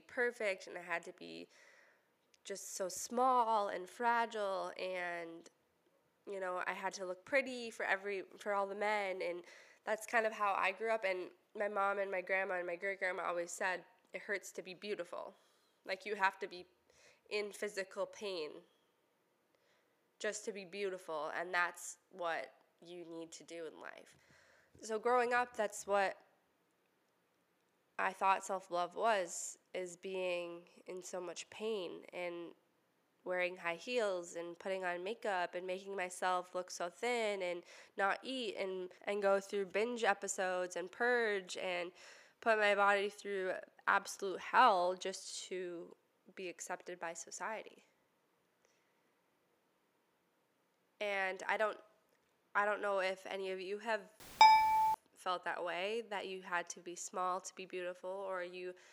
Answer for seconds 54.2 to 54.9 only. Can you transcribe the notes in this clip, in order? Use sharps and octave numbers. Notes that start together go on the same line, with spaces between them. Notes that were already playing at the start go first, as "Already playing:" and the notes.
A5